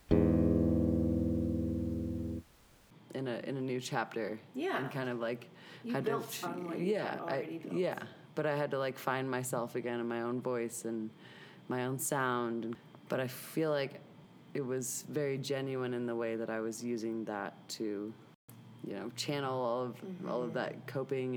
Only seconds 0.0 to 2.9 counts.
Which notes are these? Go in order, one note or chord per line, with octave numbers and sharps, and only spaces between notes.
E2 G#2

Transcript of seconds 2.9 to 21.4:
in a in a new chapter Yeah. and kind of like You had built to on what yeah I, built. yeah but i had to like find myself again and my own voice and my own sound but i feel like it was very genuine in the way that i was using that to you know channel all of all of Mm-hmm. that coping